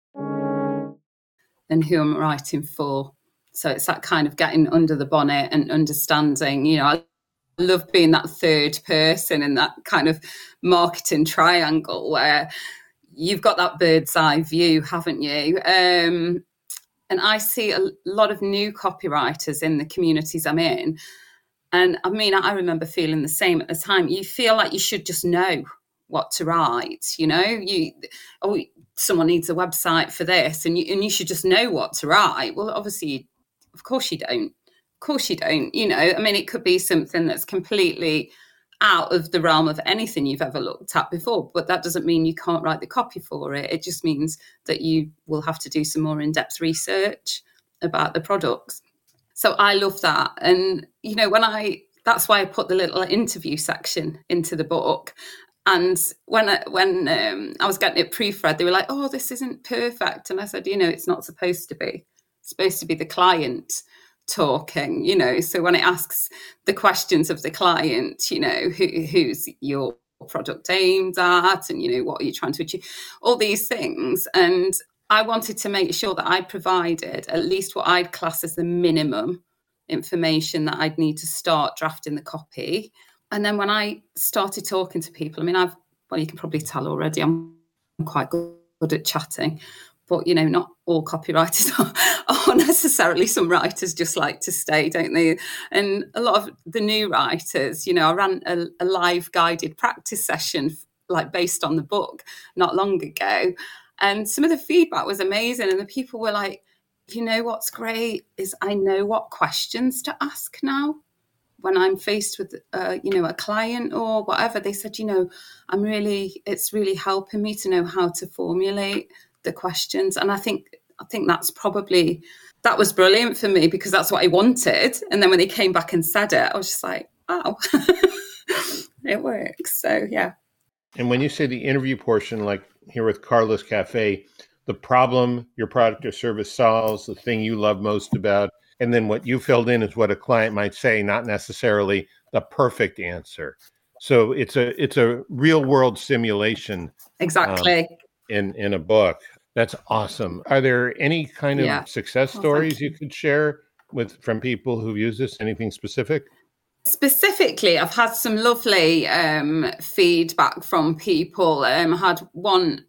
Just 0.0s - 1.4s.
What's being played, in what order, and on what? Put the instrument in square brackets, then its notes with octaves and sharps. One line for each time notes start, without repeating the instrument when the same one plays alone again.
[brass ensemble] D3 D#3 G#3 C#4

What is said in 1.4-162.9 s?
and who I'm writing for. So it's that kind of getting under the bonnet and understanding, you know, I love being that third person in that kind of marketing triangle where you've got that bird's eye view, haven't you? Um, and I see a lot of new copywriters in the communities I'm in. And I mean, I remember feeling the same at the time. You feel like you should just know what to write, you know? You oh someone needs a website for this and you and you should just know what to write. Well, obviously of course you don't. Of course you don't, you know. I mean, it could be something that's completely out of the realm of anything you've ever looked at before. But that doesn't mean you can't write the copy for it. It just means that you will have to do some more in depth research about the products. So I love that. And, you know, when I, that's why I put the little interview section into the book. And when I, when um, I was getting it proofread, they were like, "Oh, this isn't perfect," and I said, "You know, it's not supposed to be. It's supposed to be the client talking you know so when it asks the questions of the client you know who, who's your product aimed at and you know what are you trying to achieve all these things and i wanted to make sure that i provided at least what i'd class as the minimum information that i'd need to start drafting the copy. And then when i started talking to people i mean i've well you can probably tell already i'm quite good at chatting but you know not all copywriters are, are, necessarily some writers just like to stay don't they? And a lot of the new writers you know i ran a, a live guided practice session like based on the book not long ago and some of the feedback was amazing and the people were like you know what's great is i know what questions to ask now when i'm faced with uh, you know a client or whatever they said you know i'm really it's really helping me to know how to formulate the questions. And I think I think that's probably that was brilliant for me because that's what I wanted. And then when they came back and said it, I was just like, oh, it works. So yeah. And when you say the interview portion, like here with Carlos Cafe, the problem your product or service solves, the thing you love most about, and then what you filled in is what a client might say, not necessarily the perfect answer. So it's a it's a real world simulation. Exactly. Um, in in a book. That's awesome. Are there any kind of yeah. success stories you. you could share with from people who've used this? Anything specific? Specifically, I've had some lovely um, feedback from people. Um, I had one